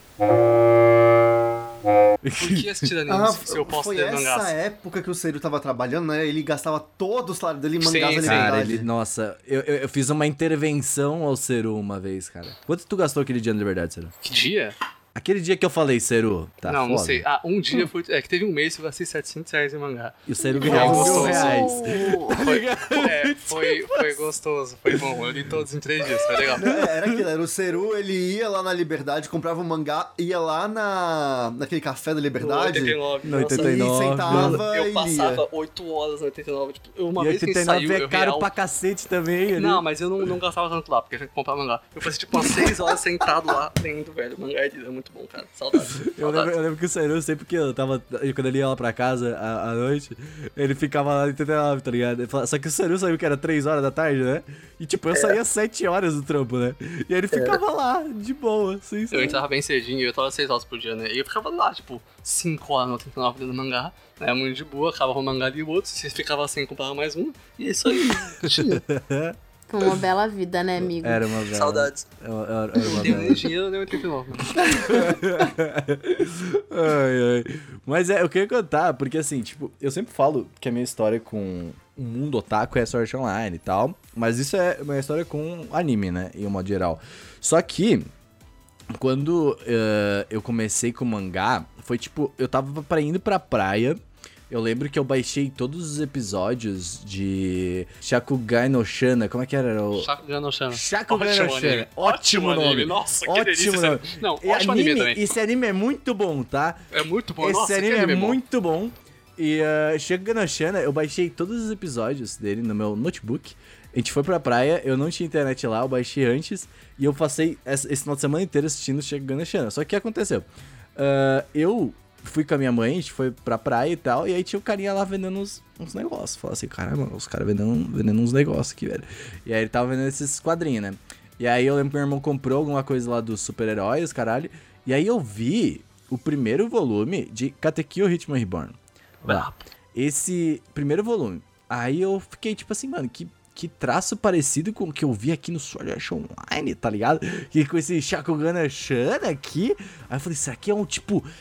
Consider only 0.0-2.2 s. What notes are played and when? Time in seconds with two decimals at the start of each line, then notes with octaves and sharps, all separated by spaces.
0.21 G#2
0.30 A#2
1.83 G#2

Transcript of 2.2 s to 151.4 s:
Por que assistir animes Ah, se eu posso foi ler essa mangás? época que o Seiro tava trabalhando, né? Ele gastava todo o salário dele em mangás sim. Cara, liberdade. ele, nossa, eu, eu, eu fiz uma intervenção ao Seru uma vez, cara. Quanto tu gastou aquele dia na Liberdade, Seru? Que dia? Aquele dia que eu falei, Seru, tá não, não foda. sei. Ah, um dia foi. É que teve um mês que eu gastei 700 reais em mangá. E o Seru ganhava mil reais. Foi, é, foi, foi gostoso, foi bom. Eu li todos em três dias, foi legal. É, era aquilo, era o Seru, ele ia lá na Liberdade, comprava um mangá, ia lá na, naquele café da No Liberdade 89. No nossa, 89. e sentava Eu passava lia. 8 horas no 89. Tipo, eu- uma E vez que a gente 89 saiu, é eu caro real... pra cacete também. ali. Não, mas eu não, não gastava tanto lá, porque eu tinha que comprar mangá. Eu passei tipo umas 6 horas sentado lá lendo, velho. Mangá é muito muito bom, cara. Saudades. Eu lembro, eu lembro que o Seru, sempre que eu tava. Quando ele ia lá pra casa à, à noite, ele ficava lá no 89, tá ligado? Falava- Só que o Seru saiu que era 3 horas da tarde, né? E tipo, eu saía 7 horas do trampo, né? E aí ele ficava lá, de boa, assim, Eu entrava bem cedinho, eu tava 6 horas por dia, né? E eu ficava lá, tipo, 5 horas no 89 lendo mangá, né? Muito de boa, acabava um mangá ali e o outro, você ficava sem, comprava mais um, e é isso aí. Com uma bela vida, né, amigo? Era uma bela. Saudades. Era, era- era uma bela. dinheiro, 89. ai, ai. Mas é, eu queria contar, porque assim, tipo, eu sempre falo que a minha história com o mundo otaku é Sword Art Online e tal, mas isso é uma história com anime, né, em um modo geral. Só que, quando eh, eu comecei com mangá, foi tipo, eu tava pra indo pra praia, eu lembro que eu baixei todos os episódios de Shakugai no Shana, como é que era? O... Shakugan no Shana. Shakugan Ótimo no anime. Shana. Ótimo anime. nome. Nossa, que Ótimo delícia. nome. Não, E ótimo anime, também. Esse anime é muito bom, tá? É muito bom. Esse Nossa, que anime é bom. muito bom. E uh, Shakugan no Shana, eu baixei todos os episódios dele no meu notebook. A gente foi pra praia, eu não tinha internet lá, eu baixei antes. E eu passei esse final de semana inteiro assistindo Shakugan no Shana. Só que o que aconteceu? Uh, eu fui com a minha mãe, a gente foi pra praia e tal, e aí tinha o carinha lá vendendo uns, uns negócios. Falei assim, caramba, os caras vendendo, vendendo uns negócios aqui, velho. E aí ele tava vendendo esses quadrinhos, né? E aí eu lembro que meu irmão comprou alguma coisa lá dos super-heróis, caralho. E aí eu vi o primeiro volume de Katekyo Hitman Reborn. Lá. Esse primeiro volume. Aí eu fiquei tipo assim, mano, que, que traço parecido com o que eu vi aqui no Sword Art Online, tá ligado? Que com esse Shakugan Shana aqui. Aí eu falei, será que é um tipo.